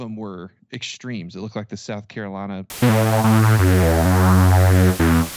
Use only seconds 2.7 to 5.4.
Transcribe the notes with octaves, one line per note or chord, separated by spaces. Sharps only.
B2
A2
A2
F#2
E2
F#2
E2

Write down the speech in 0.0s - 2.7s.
them were extremes. It looked like the South Carolina